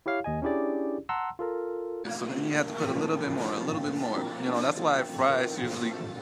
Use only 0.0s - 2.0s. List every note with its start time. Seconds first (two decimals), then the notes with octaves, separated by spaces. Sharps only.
0.06 E4 G4 C#5 F5
0.24 D#2 D#5 G#5
0.42 C#4 D4 E4 G4 G#4 D5
1.09 F#5 A5 A#5 C6 E6
1.39 F4 A4 A#4